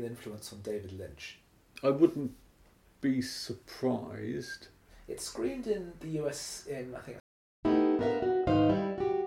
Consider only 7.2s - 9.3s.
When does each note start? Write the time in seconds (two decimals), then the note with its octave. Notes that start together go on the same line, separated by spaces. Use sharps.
7.65 A3 B3 D#4 E4 G4
7.99 B3 D4 A#4 C#5 E5 F5
8.22 F#4
8.47 G#2 D#3 D#4 B4 C5 F5
8.69 G3 E4
8.98 F#4 G4